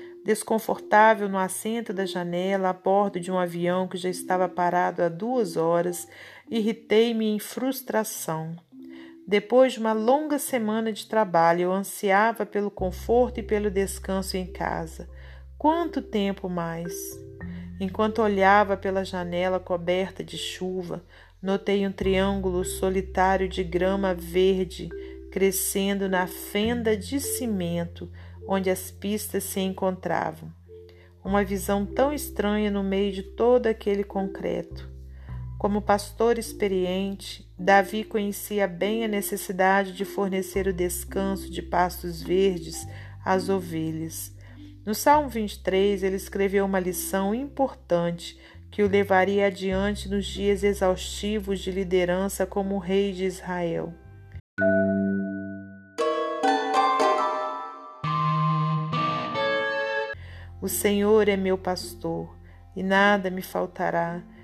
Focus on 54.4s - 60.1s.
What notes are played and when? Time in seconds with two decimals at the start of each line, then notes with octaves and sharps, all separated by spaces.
54.58 G2 E5 F#6
55.98 E4 A#4 B4 C#5 D#5
56.43 C#4 A4 B4 A5
56.74 C5 D5 G5 A5 D6
57.00 F4 G4 A4 D#5 F#5
57.18 A5 B5 D6 E6
58.04 D#3 C6 D6
58.93 B3 D#4 D6
59.35 A4 C#5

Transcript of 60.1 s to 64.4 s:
O Senhor é meu pastor, e nada me faltará.